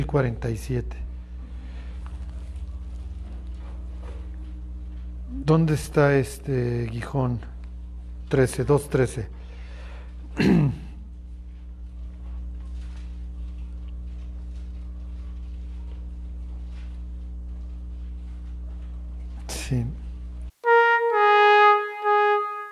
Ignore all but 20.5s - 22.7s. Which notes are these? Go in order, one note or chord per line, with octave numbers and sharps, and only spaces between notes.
A#4
G#4
G#4